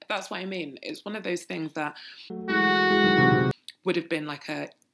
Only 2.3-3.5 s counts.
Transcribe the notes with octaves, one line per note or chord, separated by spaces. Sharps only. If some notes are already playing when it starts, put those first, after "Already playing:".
Already playing: F#3 A3
E3 G#3 F#4
E3 G#3
D#3 F#3
E3
C3 D#3
C3 D#3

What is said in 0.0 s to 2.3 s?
That's what I mean. It's one of those things that